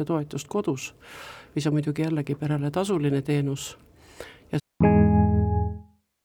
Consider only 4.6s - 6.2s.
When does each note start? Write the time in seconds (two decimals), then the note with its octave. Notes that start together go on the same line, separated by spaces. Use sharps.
4.80 E2 G#2 G#3 G#5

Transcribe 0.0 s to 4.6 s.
ja toetust kodus, mis on muidugi jällegi perele tasuline teenus ja